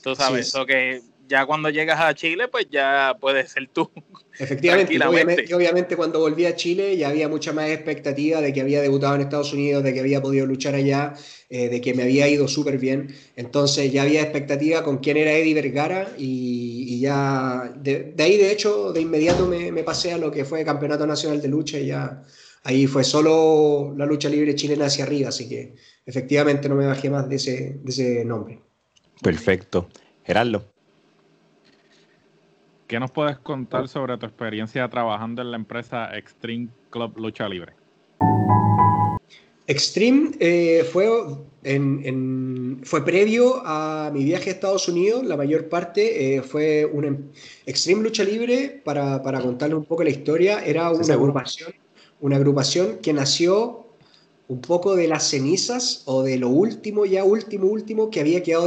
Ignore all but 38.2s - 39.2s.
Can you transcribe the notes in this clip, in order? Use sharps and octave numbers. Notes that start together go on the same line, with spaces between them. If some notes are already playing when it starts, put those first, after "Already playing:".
A1 G#2 F#3 F#5 A5
G#5 B5
G#5 B5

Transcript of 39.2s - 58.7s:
Extreme eh, fue, en, fue previo a mi viaje a Estados Unidos, la mayor parte eh, fue una em, Extreme Lucha Libre, para, para contarle un poco la historia, era una agrupación, una agrupación que nació un poco de las cenizas o de lo último, ya último, último que había quedado